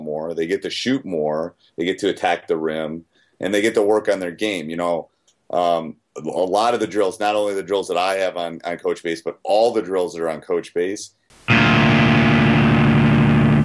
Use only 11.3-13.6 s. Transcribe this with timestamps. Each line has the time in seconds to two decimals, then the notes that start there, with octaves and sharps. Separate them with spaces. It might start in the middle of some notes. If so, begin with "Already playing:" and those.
11.50 D2 A#2